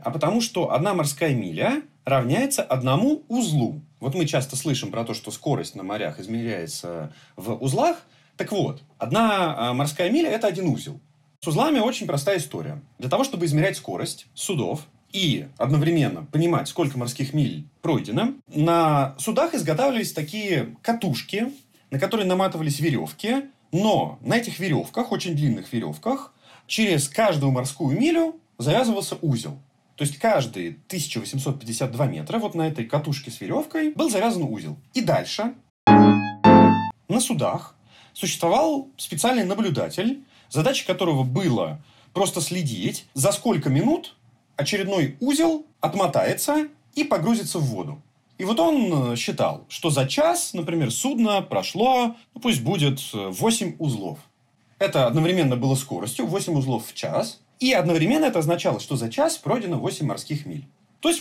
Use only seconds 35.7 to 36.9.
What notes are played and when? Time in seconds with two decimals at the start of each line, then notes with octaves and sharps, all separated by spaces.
35.87 A2 G#3 D4 G#5
36.44 G#2 F3 A3 C4 A5